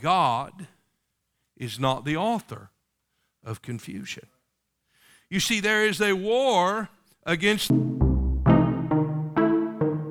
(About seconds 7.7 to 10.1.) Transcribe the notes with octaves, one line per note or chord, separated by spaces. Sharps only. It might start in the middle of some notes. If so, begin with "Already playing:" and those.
Already playing: C3 E3 A3 D#4
C2
C3 E3 A3 D#4
D#3
A3 E4
D#3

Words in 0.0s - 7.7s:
God is not the author of confusion. You see, there is a war against